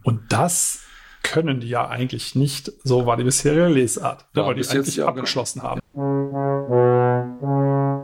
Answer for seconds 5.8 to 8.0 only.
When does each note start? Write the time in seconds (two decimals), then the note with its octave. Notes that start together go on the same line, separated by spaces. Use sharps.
5.96 C#3
6.32 C#3
6.69 B2
7.42 C#3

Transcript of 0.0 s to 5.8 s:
Und das können die ja eigentlich nicht, so war die bisherige Lesart, ja, weil die eigentlich ja, genau. abgeschlossen haben.